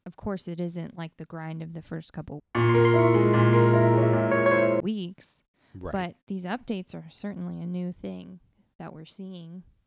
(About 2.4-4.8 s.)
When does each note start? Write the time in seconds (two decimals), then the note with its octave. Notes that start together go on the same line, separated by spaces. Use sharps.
2.55 A#2 C#6
2.69 C6
2.74 A#4
2.85 C6
2.94 E4 C#6
3.14 G#3 C6
3.33 A#2 C6
3.53 A#4 C6
3.74 E4 A#5
3.93 G#3 C#5
4.03 E5
4.13 A#2
4.32 A#4 C#5
4.46 C#5
4.51 E4 C5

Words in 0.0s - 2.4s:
of course it isn't like the grind of the first couple